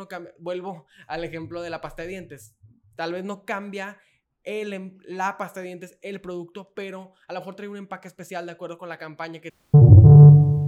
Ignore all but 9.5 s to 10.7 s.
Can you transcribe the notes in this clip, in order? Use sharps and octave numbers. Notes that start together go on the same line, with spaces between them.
D3
A#2
G2
A2
D3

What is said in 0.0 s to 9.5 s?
no cambia. Vuelvo al ejemplo de la pasta de dientes. Tal vez no cambia el, em, la pasta de dientes, el producto, pero a lo mejor trae un empaque especial de acuerdo con la campaña que